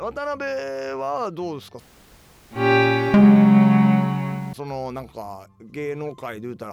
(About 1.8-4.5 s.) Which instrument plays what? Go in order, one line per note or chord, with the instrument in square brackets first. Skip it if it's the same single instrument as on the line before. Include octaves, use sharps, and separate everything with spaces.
[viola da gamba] A#2 C#4 G4
[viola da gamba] C#3 F#3 [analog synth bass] G#3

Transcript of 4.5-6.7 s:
そのなんか芸能界で言うたら。